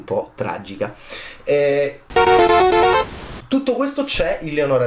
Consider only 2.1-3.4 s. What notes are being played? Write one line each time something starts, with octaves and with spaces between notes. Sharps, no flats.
F#4 A#4
F#4 A#4
F4 A4
F4 A4
F#4
F4 A4
F#4 A#4
A4 C5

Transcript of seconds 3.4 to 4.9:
tutto questo c'è in Leonora